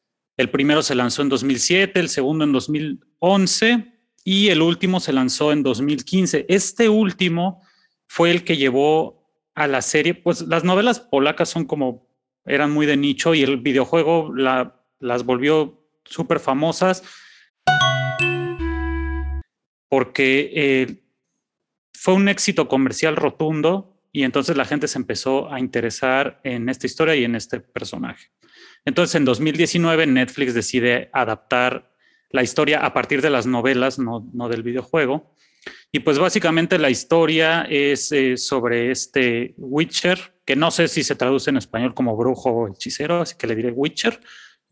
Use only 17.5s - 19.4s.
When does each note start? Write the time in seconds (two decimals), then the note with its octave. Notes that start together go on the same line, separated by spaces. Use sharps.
17.67 D3 F#5
17.81 C3 E5 C#6
18.19 C#3 F4 E7 G7
18.59 C#2 E4